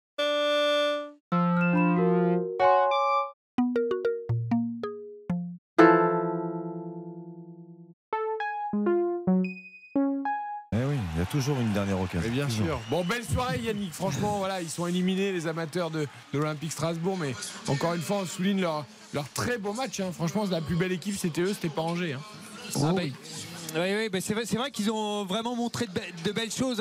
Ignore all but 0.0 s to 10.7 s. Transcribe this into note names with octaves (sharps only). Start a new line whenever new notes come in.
D4
F3 E6
F6 E7
D4 B5 E7
F#4 A#4
F#4 C#5 G#5 C6
D6
B3
A#4
F#4
A#4
A#2
A#3
G#4
F3
E3 F3 A4
A4
G#5
G#3
F4
F#3
D#7
C#4
G#5